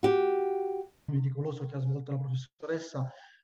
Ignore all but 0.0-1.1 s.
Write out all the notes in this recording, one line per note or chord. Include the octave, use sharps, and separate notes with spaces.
F#4 G4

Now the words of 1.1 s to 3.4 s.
meticoloso che ha svolto la professoressa